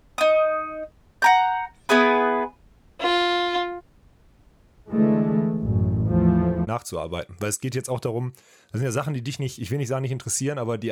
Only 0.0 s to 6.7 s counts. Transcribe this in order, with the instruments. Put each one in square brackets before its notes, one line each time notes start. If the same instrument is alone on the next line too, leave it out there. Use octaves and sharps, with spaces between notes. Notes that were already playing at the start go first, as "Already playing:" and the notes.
[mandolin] D#4 D#6
F#5 A#5 G6
B3 E4 G#4 B4
[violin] F4
[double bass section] D3 E3 G#3 A3
A1 F#2
E2 F3 A3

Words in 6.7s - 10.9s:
nachzuarbeiten. Weil es geht jetzt auch darum, das sind ja Sachen, die dich nicht, ich will nicht sagen, nicht interessieren, aber die